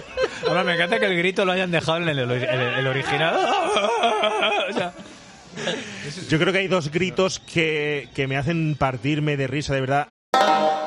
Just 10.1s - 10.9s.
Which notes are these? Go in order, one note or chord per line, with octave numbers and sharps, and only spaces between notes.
C4
G#3
D#3